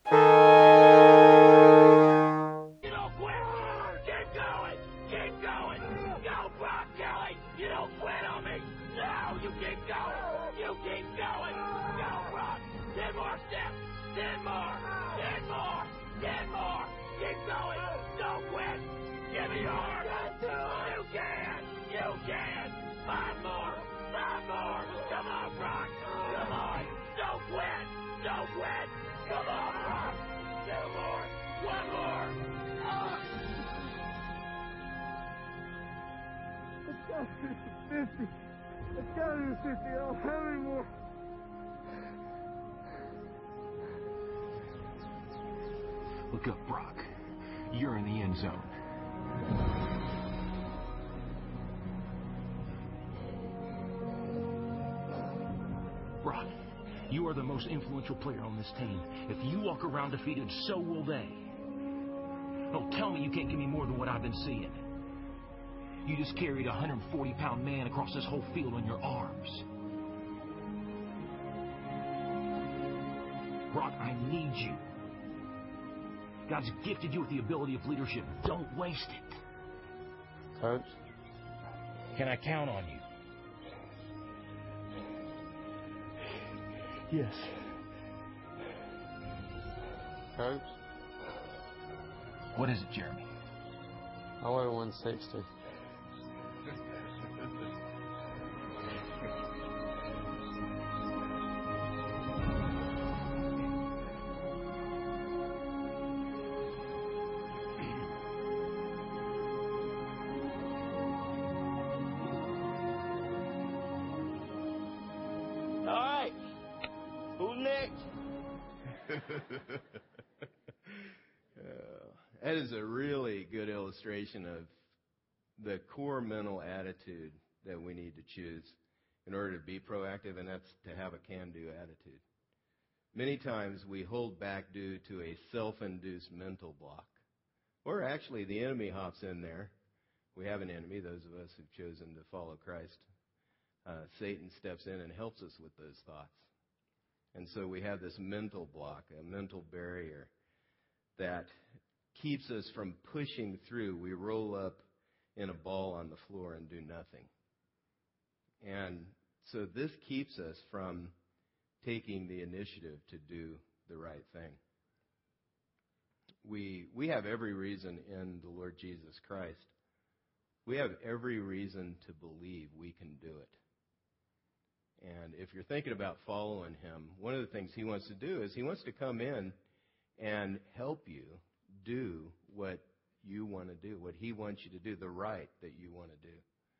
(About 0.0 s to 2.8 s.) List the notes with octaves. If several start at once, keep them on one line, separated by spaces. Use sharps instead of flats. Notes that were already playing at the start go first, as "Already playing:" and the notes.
D#3 D#4 A4 G#5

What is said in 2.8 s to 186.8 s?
you don't quit. Keep going. Keep going. Go, Brock Kelly. You don't quit on me. No, you keep going. You keep going. Go, Brock. Ten more steps. Ten more. Ten more. Ten more. Keep going. Don't quit. Give me your heart. You can. You can. Five more. Five more. Come on, Brock. Come on. Don't quit. Don't quit. Come on! Two more! One more! 50. To 50. I don't have. Look up, Brock. You're in the end zone. Brock you are the most influential player on this team. If you walk around defeated, so will they. Don't tell me you can't give me more than what I've been seeing. You just carried a 140 pound man across this whole field on your arms. Brock, I need you. God's gifted you with the ability of leadership. Don't waste it. Coach? Can I count on you? Yes. Coach? What is it, Jeremy? I weigh 160. Illustration of the core mental attitude that we need to choose in order to be proactive, and that's to have a can do attitude. Many times we hold back due to a self induced mental block. Or actually, the enemy hops in there. We have an enemy, those of us who've chosen to follow Christ. Uh, Satan steps in and helps us with those thoughts. And so we have this mental block, a mental barrier that keeps us from pushing through. We roll up in a ball on the floor and do nothing. And so this keeps us from taking the initiative to do the right thing. We, we have every reason in the Lord Jesus Christ. We have every reason to believe we can do it. And if you're thinking about following him, one of the things he wants to do is he wants to come in and help you do what you want to do, what he wants you to do, the right that you want to do.